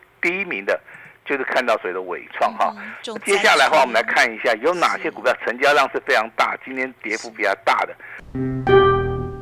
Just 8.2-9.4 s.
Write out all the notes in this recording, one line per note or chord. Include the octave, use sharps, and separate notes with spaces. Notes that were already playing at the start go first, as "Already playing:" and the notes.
C3
E1 B2 G4 G5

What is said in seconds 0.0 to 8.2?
第一名的。就是看到谁的伟创哈，接下来的话，我们来看一下有哪些股票成交量是非常大，今天跌幅比较大的。